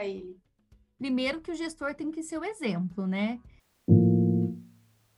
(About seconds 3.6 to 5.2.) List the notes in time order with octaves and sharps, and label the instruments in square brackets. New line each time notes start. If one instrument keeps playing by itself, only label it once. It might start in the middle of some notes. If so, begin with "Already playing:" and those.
[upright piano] A2 F3 A#3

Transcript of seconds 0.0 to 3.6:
ele? Primeiro que o gestor tem que ser o exemplo, né?